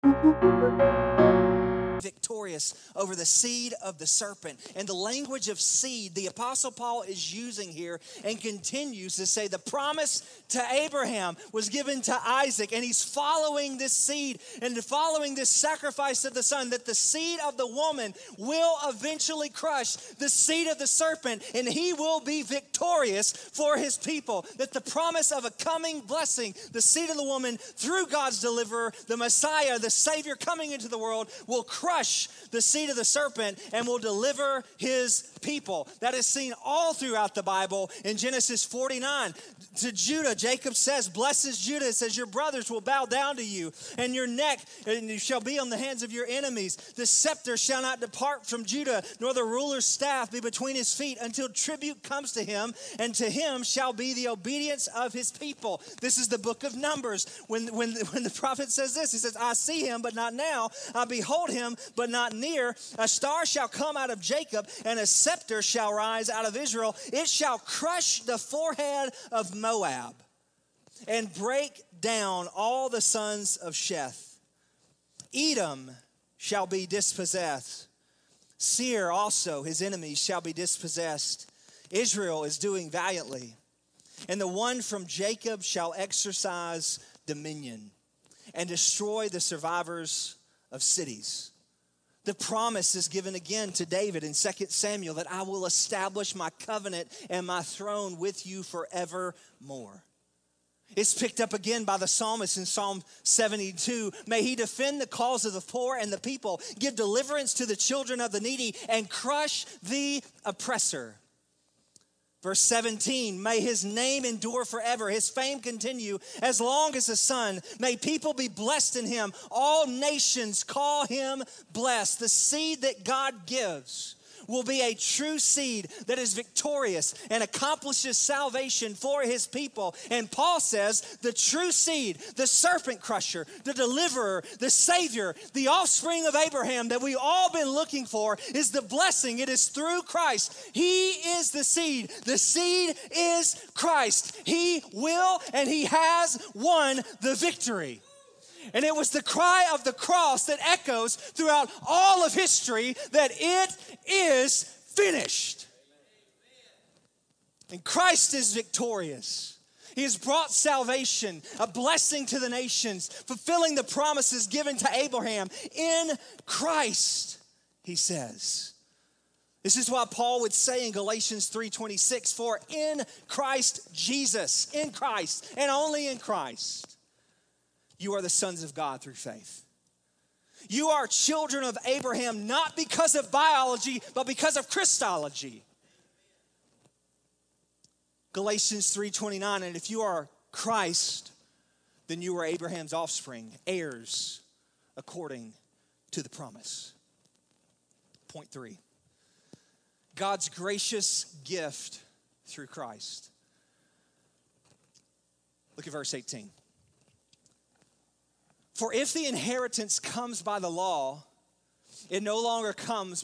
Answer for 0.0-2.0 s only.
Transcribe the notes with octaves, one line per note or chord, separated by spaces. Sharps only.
B1 C#4
D#4
A#2 F#3 F#4
B4
B1 C#5
A#2 F#3 D#5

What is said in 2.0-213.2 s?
victorious over the seed of the serpent. And the language of seed, the Apostle Paul is using here and continues to say the promise to Abraham was given to Isaac, and he's following this seed and following this sacrifice of the son, that the seed of the woman will eventually crush the seed of the serpent, and he will be victorious for his people. That the promise of a coming blessing, the seed of the woman through God's deliverer, the Messiah, the Savior coming into the world, will crush the seed of the serpent and will deliver his people. That is seen all throughout the Bible in Genesis 49. To Judah, Jacob says, Blesses Judah, it says, Your brothers will bow down to you, and your neck and you shall be on the hands of your enemies. The scepter shall not depart from Judah, nor the ruler's staff be between his feet until tribute comes to him, and to him shall be the obedience of his people. This is the book of Numbers. When, when, when the prophet says this, he says, I see him, but not now. I behold him, but not near. A star shall come out of Jacob, and a scepter shall rise out of Israel. It shall crush the forehead of Moab and break down all the sons of Sheth. Edom shall be dispossessed. Seir also, his enemies, shall be dispossessed. Israel is doing valiantly. And the one from Jacob shall exercise dominion and destroy the survivors of cities. The promise is given again to David in 2 Samuel that I will establish my covenant and my throne with you forevermore. It's picked up again by the psalmist in Psalm 72. May he defend the cause of the poor and the people, give deliverance to the children of the needy, and crush the oppressor. Verse 17, may his name endure forever, his fame continue as long as the sun. May people be blessed in him. All nations call him blessed. The seed that God gives will be a true seed that is victorious and accomplishes salvation for his people. And Paul says the true seed, the serpent crusher, the deliverer, the savior, the offspring of Abraham that we all been looking for is the blessing. It is through Christ. He is the seed. The seed is Christ. He will and he has won the victory. And it was the cry of the cross that echoes throughout all of history that it is finished. And Christ is victorious. He has brought salvation, a blessing to the nations, fulfilling the promises given to Abraham in Christ, he says. This is why Paul would say in Galatians 3:26, "For in Christ Jesus, in Christ, and only in Christ, you are the sons of God through faith. You are children of Abraham not because of biology, but because of Christology. Galatians 3:29 and if you are Christ, then you are Abraham's offspring, heirs according to the promise. Point 3. God's gracious gift through Christ. Look at verse 18. For if the inheritance comes by the law, it no longer comes